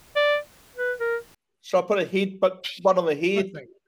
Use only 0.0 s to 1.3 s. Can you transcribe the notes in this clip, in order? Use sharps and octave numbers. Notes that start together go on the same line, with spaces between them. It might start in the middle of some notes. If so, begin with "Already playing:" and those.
D5
B4
A#4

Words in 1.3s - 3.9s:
Should I put a head, but one on the I head? think,